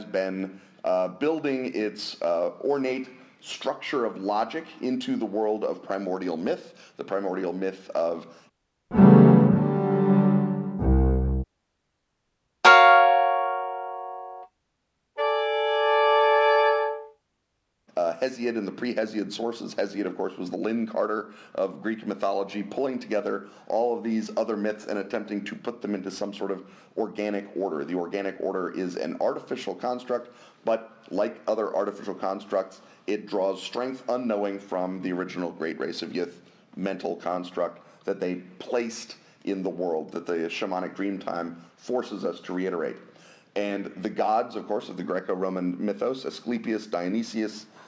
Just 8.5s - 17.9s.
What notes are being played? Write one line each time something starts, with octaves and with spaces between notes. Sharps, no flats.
C#3 E3 F#3 G3 A3 B3
D3 F#3 G3
C2
F#4 A#4 C#5 F5
A4 D5 G#5